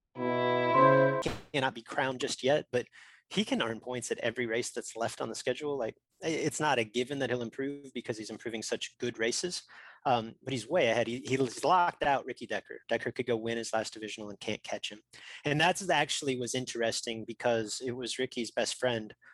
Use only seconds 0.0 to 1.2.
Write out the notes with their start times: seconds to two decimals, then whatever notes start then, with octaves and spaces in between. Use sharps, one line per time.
0.18 B2 E4
0.74 C#3 C5 C6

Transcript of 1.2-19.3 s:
cannot be crowned just yet, but he can earn points at every race that's left on the schedule. Like, it's not a given that he'll improve because he's improving such good races. Um, but he's way ahead. He, he's locked out Ricky Decker. Decker could go win his last divisional and can't catch him. And that's actually was interesting because it was Ricky's best friend,